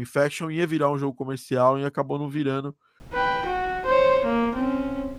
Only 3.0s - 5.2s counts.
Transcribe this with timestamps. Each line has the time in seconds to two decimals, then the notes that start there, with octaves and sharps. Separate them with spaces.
3.13 B4 G5
3.46 F#4
3.86 C5 C#5
4.25 A#3
4.55 C4 C#4